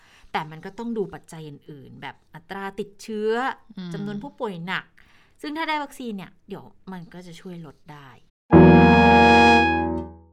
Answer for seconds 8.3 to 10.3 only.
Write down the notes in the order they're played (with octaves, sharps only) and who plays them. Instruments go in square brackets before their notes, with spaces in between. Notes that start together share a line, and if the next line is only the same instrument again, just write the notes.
[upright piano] E2 F#3 [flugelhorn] A#3 [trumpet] G#5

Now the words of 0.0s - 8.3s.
แต่มันก็ต้องดูปัจจัยอื่น ๆ แบบอัตราติดเชื้ออจำนวนผู้ป่วยหนักซึ่งถ้าได้วัคซีนเนี่ย เดี๋ยวมันก็จะช่วยลดได้